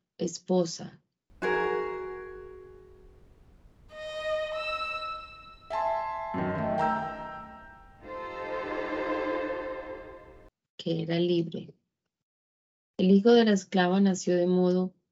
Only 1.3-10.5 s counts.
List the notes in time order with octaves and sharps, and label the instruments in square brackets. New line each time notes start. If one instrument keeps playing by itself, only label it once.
[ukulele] F#4 G#4 A#4
[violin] D#5
E6
[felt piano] E5 G#5 A5 C6
F#2 D#3
D#3 A3
G5 A#5 E6 G6
[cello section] D#4 F4 G4 A4 C5